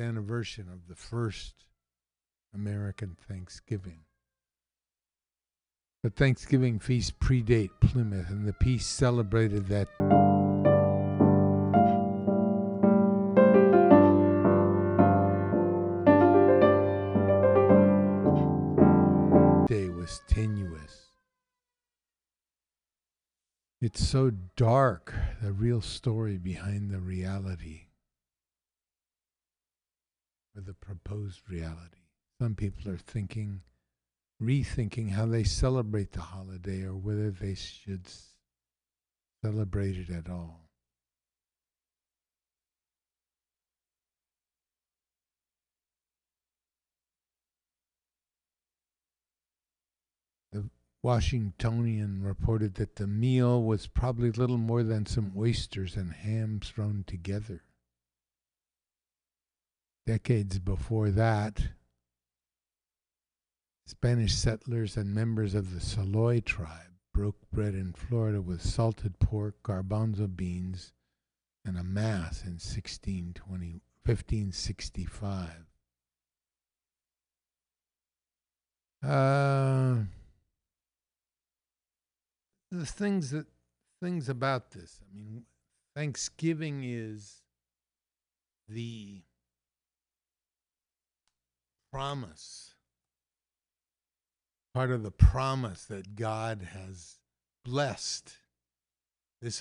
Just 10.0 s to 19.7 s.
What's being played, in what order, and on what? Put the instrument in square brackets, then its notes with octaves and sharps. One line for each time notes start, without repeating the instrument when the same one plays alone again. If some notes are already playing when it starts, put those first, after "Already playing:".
Already playing: [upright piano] G2 D3 G3
G2 D3 G3 F5
G2 D3 G3 D5
G2 D3 G3
A2 G3 F5
A2 G3
A2 G3
A2 G3 C5
G4
F4
G2 F3 D4
G2 F3
G2 F3 F4
G2 F3
G2 G3 D4
F4
G4
C5
G2 G3 D5
G2 G3
D5
C5
G4
G2 G3 C5
F2 D3 G3
F2 D3 G3
F2 D3 G3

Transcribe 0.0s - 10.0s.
anniversary of the first American Thanksgiving. The Thanksgiving feast predate Plymouth, and the peace celebrated that